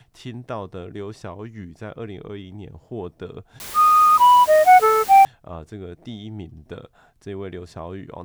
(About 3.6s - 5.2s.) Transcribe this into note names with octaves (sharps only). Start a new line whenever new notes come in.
D#6
B5
D#5
F#5
A4
G5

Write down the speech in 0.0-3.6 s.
听到的刘晓宇，在二零二一年获得